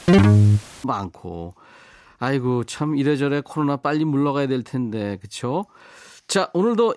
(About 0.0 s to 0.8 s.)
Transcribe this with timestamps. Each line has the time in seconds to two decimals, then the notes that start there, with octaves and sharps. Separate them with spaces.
0.08 F3
0.13 G3
0.18 G2
0.23 G#2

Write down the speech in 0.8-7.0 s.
많고. 아이고, 참 이래저래 코로나 빨리 물러가야 될 텐데, 그쵸? 자, 오늘도